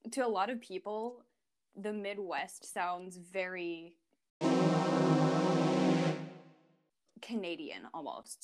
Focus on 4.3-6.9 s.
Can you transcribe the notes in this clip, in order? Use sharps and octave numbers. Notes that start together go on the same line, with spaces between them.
D#3 E3 F#3 C4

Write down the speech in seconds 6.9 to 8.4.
canadian almost